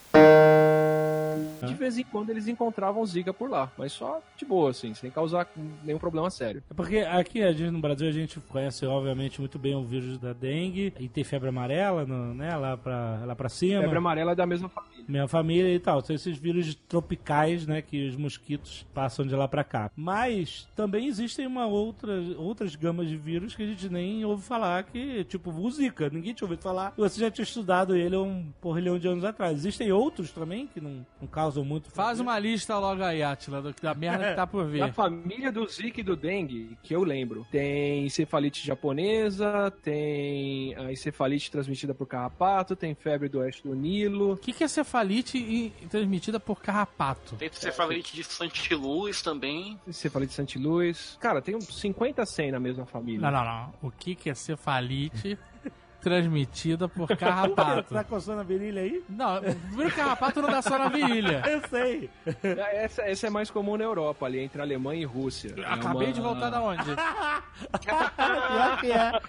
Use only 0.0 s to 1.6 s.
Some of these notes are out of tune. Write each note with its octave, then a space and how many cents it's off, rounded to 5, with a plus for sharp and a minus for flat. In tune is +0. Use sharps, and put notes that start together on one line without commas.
D#3 -5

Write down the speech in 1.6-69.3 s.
E de vez em quando eles encontravam zika por lá, mas só de boa, assim, sem causar nenhum problema sério. É porque aqui a gente, no Brasil a gente conhece obviamente muito bem o vírus da dengue e tem febre amarela, no, né? Lá pra, lá pra cima. Febre amarela é da mesma família. Minha família e tal. São esses vírus tropicais, né, que os mosquitos passam de lá pra cá. Mas também existem uma outra, outras gamas de vírus que a gente nem ouve falar, que tipo o Zika, ninguém tinha ouvido falar. Você já tinha estudado ele há um porrilhão de anos atrás. Existem outros também que não, não causam muito Faz problema? uma lista logo aí, Atila, do- da merda que tá por Da vir. família do Zika e do dengue, que eu lembro, tem encefalite japonesa, tem a encefalite transmitida por carrapato, tem febre do oeste do Nilo. O que, que é cefalite encefalite e- transmitida por carrapato. Tem cefalite de Santiluz também. Você falou de Santi Luiz. Cara, tem uns 50 100 na mesma família. Não, não, não. O que, que é cefalite transmitida por carrapato? Tá coçando a virilha aí? Não, primeiro que carrapato não dá só na virilha. Eu sei. Essa, essa é mais comum na Europa, ali entre Alemanha e Rússia. É Acabei uma- de voltar da onde? Pior que é.